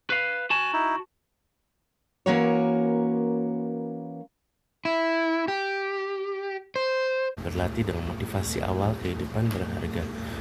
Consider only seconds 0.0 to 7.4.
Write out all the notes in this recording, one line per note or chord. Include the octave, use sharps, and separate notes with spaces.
B4 F5
F#4 G#5 A5
D#4 E4
E3 A#3 C#4 F#4 A#4 C#5
E4
G4
C5